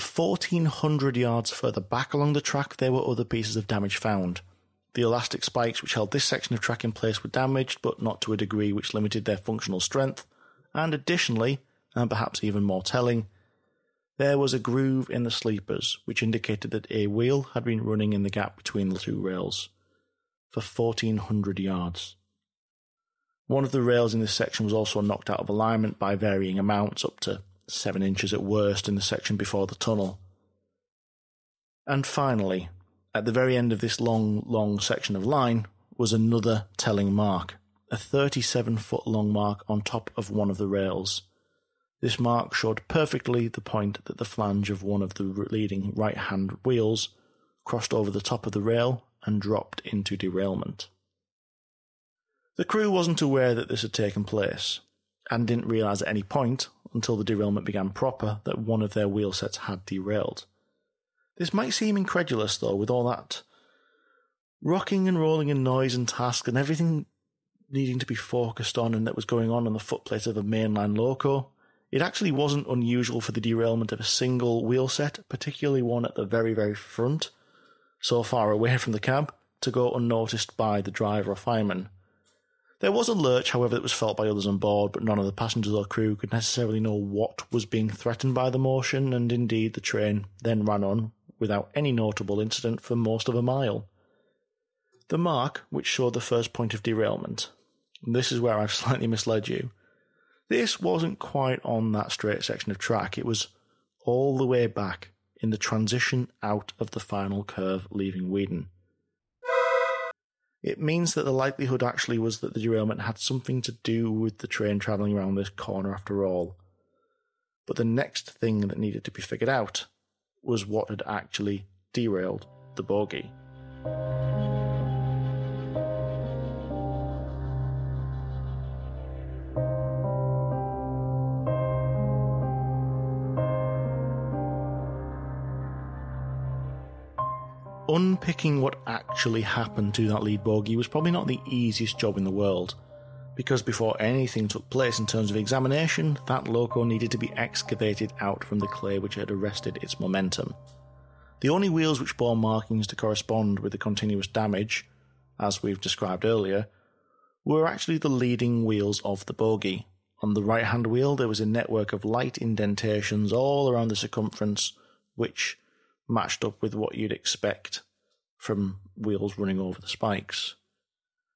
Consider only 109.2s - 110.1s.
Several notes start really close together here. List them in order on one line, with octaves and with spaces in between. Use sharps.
B4 C5 E5 D#6